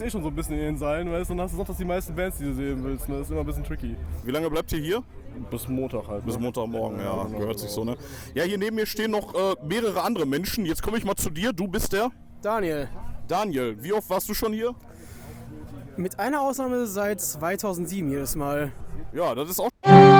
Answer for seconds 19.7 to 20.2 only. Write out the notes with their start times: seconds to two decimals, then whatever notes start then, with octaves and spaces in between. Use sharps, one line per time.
19.86 C#3 F#3 G4